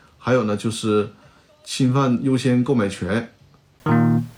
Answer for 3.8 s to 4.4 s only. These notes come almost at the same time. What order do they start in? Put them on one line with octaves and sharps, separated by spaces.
D#3 A#2 A#3